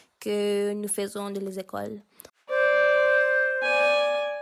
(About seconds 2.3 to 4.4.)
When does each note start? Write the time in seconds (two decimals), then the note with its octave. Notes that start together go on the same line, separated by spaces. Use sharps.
2.49 C5 D5
3.63 D5 G#5